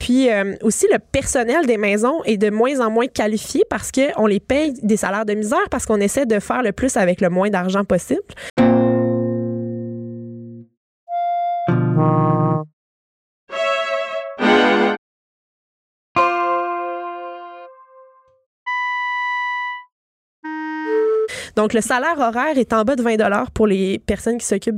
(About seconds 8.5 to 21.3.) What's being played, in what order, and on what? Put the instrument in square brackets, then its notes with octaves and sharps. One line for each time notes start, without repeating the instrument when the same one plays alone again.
[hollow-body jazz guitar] A#2 C4
[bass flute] F5
[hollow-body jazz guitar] B2 D3 F3
[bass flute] D#3
[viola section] C#5 E5
G#3 B3 D4 F4 F#5 G5
[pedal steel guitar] F4 [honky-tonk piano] C5 D6
[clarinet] B5
D#4
[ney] A4